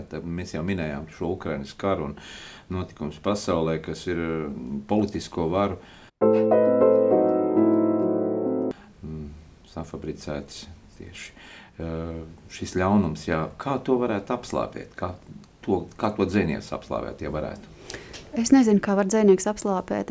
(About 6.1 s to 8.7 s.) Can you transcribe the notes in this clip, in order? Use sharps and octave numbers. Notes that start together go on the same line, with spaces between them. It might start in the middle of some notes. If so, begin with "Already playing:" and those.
A2 A4 C5
B4 D#5
C4
A4 C5
F#3 D#4 F#4
A2 E4
F#3
C4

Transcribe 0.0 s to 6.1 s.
Tad mēs jau minējām šo Ukraiņas karu un notikums pasaulē, kas ir mm, politisko varu